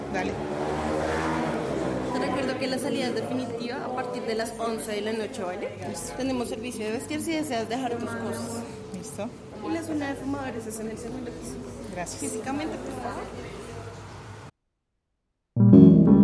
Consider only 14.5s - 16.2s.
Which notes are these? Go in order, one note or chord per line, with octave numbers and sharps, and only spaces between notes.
A#2 G3
F#2 E3 G#3
C2
C#2 G3 A3